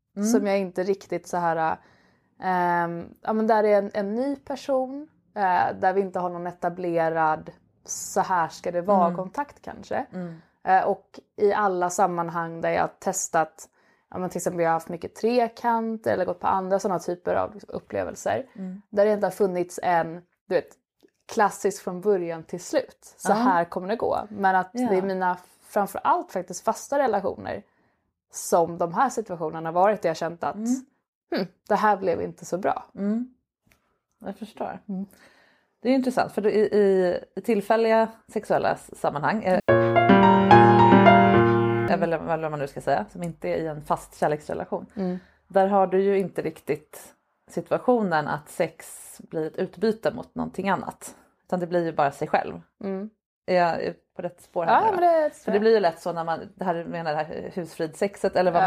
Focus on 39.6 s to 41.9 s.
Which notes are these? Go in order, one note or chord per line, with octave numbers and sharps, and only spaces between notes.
A#2 C#5
F5
G3
A#5
A#2 G#5
A#5
G3
F5
A#2